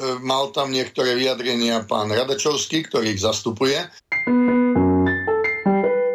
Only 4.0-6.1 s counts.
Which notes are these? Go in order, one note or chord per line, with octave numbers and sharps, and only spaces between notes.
C7
B3
B3
F#2
A6
A4
C7
G3
B4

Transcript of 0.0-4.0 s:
mal tam niektoré vyjadrenia pán Radačovský, ktorý ich zastupuje